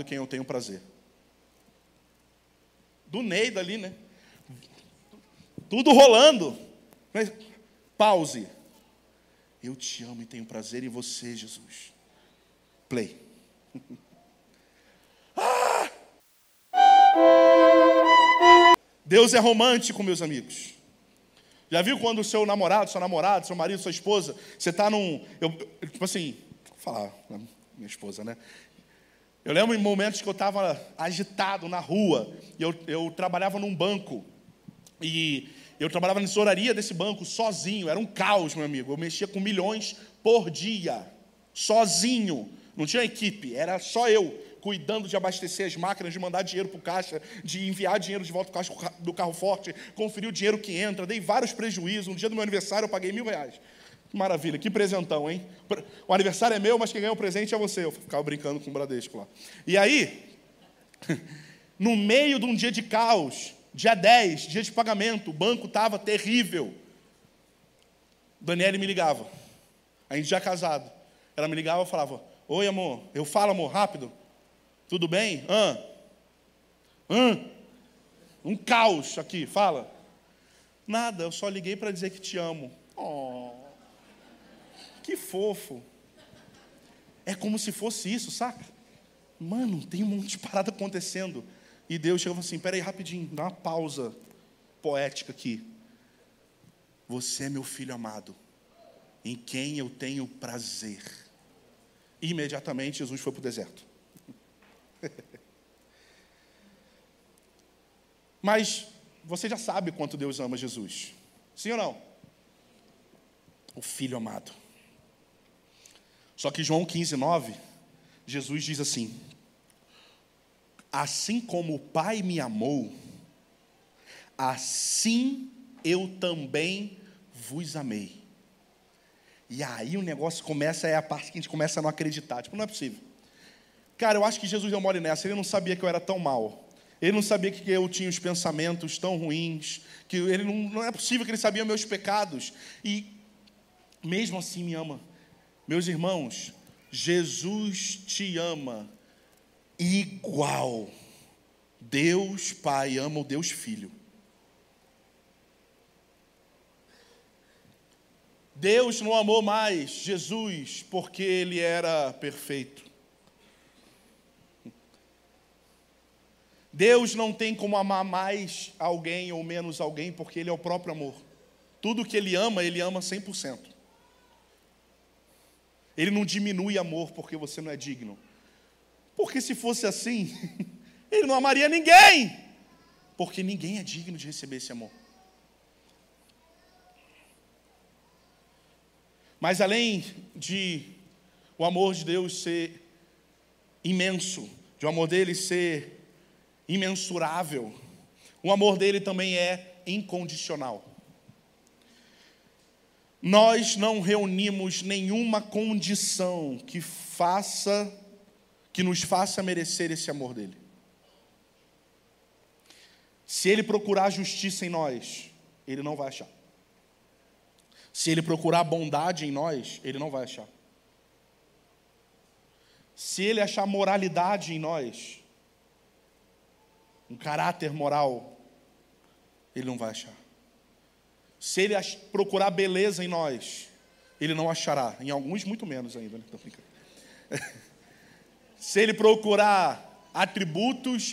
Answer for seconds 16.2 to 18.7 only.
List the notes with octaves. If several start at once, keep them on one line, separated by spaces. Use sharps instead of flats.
F#5 G5
E4 C5
B5
F4 B5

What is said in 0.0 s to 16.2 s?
quem eu tenho prazer. Do Neida ali, né? Tudo rolando. Mas, pause. Eu te amo e tenho prazer em você, Jesus. Play. ah!